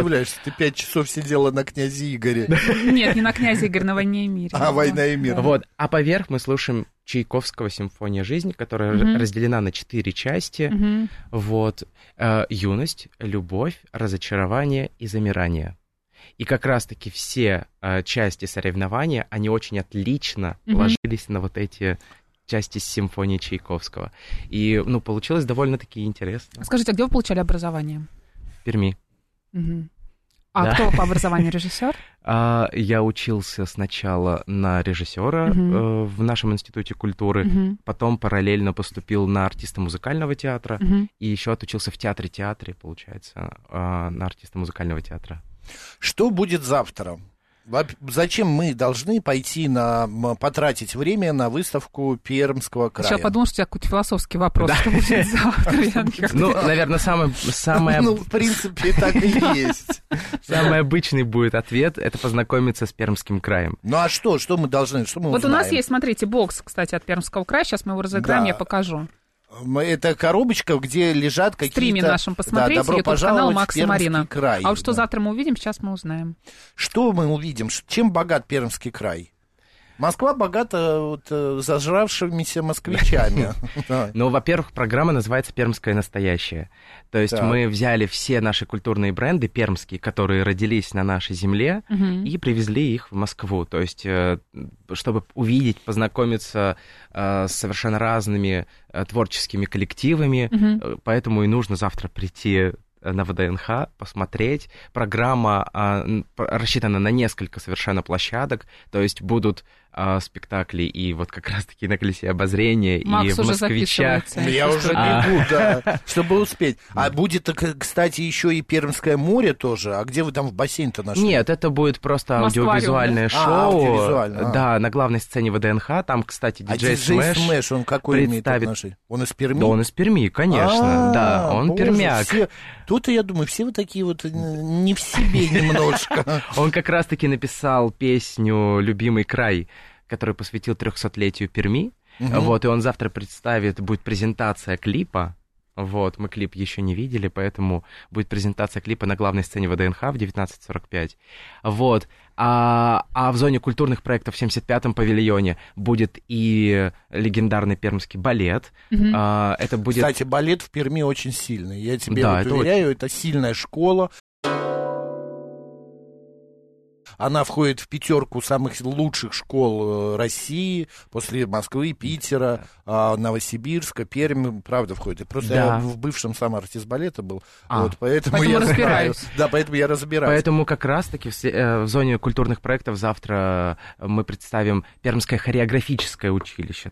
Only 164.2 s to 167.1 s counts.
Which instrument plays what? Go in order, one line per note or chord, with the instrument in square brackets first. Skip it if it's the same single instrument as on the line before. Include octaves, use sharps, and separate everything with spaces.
[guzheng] D3 B3 C4 E4 F#4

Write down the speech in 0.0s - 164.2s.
удивляешься, ты пять часов сидела на князе Игоре. Нет, не на князе Игорь, на войне и мире. А, «Война и мир». Вот, а поверх мы слушаем Чайковского «Симфония жизни», которая разделена на четыре части. Вот, э, юность, любовь, разочарование и замирание. И как раз-таки все э, части соревнования, они очень отлично Мгм. ложились на вот эти части симфонии Чайковского. И, ну, получилось довольно-таки интересно. Скажите, а где вы получали образование? В Перми. Мгм. А Да. кто по образованию режиссер? А, я учился сначала на режиссера э, в нашем институте культуры, потом параллельно поступил на артиста музыкального театра и еще отучился в театре-театре, получается, а, на артиста музыкального театра. Что будет завтра? Зачем мы должны пойти на потратить время на выставку Пермского края? Сейчас подумал, что у тебя какой-то философский вопрос, что будет завтра. Ну, наверное, самое, самое, Ну, в принципе, так и есть. самый обычный будет ответ– это познакомиться с Пермским краем. Ну а что, что мы должны, что мы Вот у нас есть, смотрите, бокс, кстати, от Пермского края. Сейчас мы его разыграем, Да. я покажу. Это коробочка, где лежат В какие-то... стриме нашем Да, посмотрите, добро YouTube-канал пожаловать в Макса Пермский Марина. край. А вот что Да. завтра мы увидим, сейчас мы узнаем. Что мы увидим? Чем богат Пермский край? Москва богата вот, э, зажравшимися москвичами. Ну, во-первых, программа называется «Пермское настоящее». То есть мы взяли все наши культурные бренды пермские, которые родились на нашей земле, и привезли их в Москву. То есть, э, чтобы увидеть, познакомиться э, с совершенно разными э, творческими коллективами. Э, Поэтому и нужно завтра прийти на ВДНХ, посмотреть. Программа а, рассчитана на несколько совершенно площадок, то есть будут а, спектакли и вот как раз-таки на колесе обозрения, и Макс в уже москвичах. Ну, Я уже А. бегу, да, чтобы успеть. А будет, кстати, еще и Пермское море тоже. А где вы там в бассейн-то нашли? Нет, это будет просто аудиовизуальное? А, шоу. аудиовизуально. Да, на главной сцене ВДНХ. Там, кстати, диджей Смэш. Он какой имеет отношение? Он из Перми? Да, он из Перми, конечно. Да, он пермяк. Тут-то, я думаю, все вы такие вот э, не в себе немножко. Он как раз-таки написал песню «Любимый край», который посвятил 300-летию Перми. Вот, и он завтра представит, будет презентация клипа. Вот, мы клип еще не видели, поэтому будет презентация клипа на главной сцене ВДНХ в 19.45. Вот. А, а в зоне культурных проектов в 75-м павильоне будет и легендарный пермский балет. А, это будет... Кстати, балет в Перми очень сильный. Я тебе Да, вот это уверяю, это сильная школа.